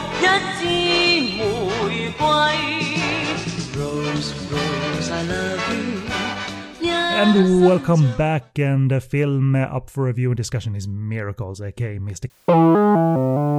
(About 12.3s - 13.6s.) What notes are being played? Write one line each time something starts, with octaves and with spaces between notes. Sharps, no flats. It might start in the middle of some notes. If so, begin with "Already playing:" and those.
F3
E3
G#3
E3
C3
D3